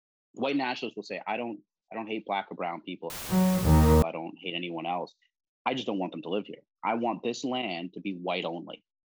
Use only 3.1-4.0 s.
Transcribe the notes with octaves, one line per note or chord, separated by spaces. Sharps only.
F#3
D#2 D#3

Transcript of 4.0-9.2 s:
I don't hate anyone else. I just don't want them to live here. I want this land to be white only."